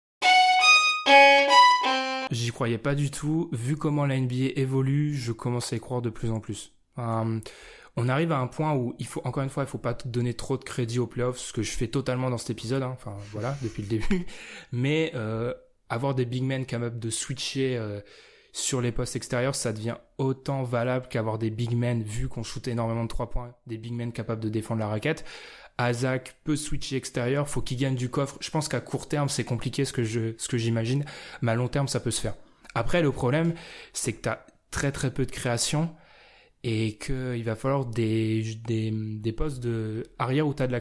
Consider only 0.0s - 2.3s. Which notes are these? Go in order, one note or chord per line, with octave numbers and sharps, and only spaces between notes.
F#5
D#6
C#4
B5
C4